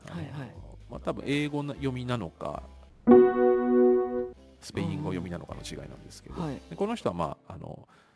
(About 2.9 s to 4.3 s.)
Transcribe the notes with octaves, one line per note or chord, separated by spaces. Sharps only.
B3 F#4